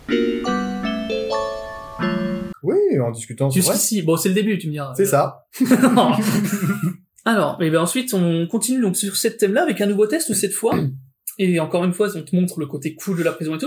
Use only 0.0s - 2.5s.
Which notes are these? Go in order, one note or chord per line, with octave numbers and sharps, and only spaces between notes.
A#3 B3 D4 F4 F#4 A#4
G3 B3 B4 F#5 D6
A3 C#4 E5 E7 G7
A4 C5
C#5 E5 A5 C#6 D6 A6
E3 F#3 G3 A3 F4 C#5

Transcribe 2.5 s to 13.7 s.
Oui, en discutant. Jusqu'ici, bon, c'est le début, tu me diras. C'est ça. Alors, et ben ensuite, on continue donc sur cette thème-là avec un nouveau test où cette fois, et encore une fois, on te montre le côté cool de la prison et tout,